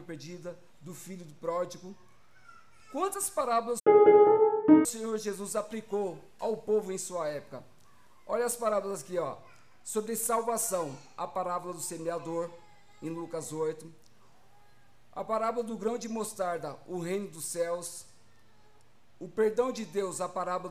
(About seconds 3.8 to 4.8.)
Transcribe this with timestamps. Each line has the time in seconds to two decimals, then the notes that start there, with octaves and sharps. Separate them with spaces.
3.86 G#4
4.06 G#4
4.27 A4
4.68 D#4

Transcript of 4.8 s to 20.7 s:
o Senhor Jesus aplicou ao povo em sua época? Olha as parábolas aqui, ó. Sobre salvação, a parábola do semeador, em Lucas 8. A parábola do grão de mostarda, o reino dos céus. O perdão de Deus, a parábola